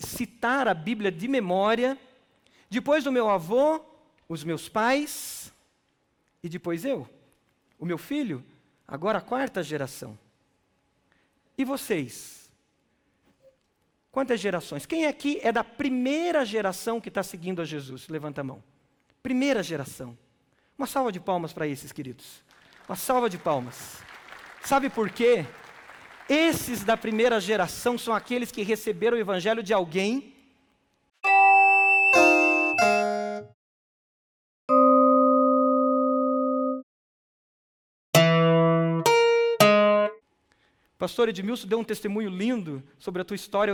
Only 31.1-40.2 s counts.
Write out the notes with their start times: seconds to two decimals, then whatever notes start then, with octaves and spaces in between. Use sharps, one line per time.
31.24 G4 B5 E7
32.13 D#4 F4 C5
32.79 G#3 F5
34.69 C4 C5 D5 D#6
38.15 E3
39.06 A#4
39.60 G#3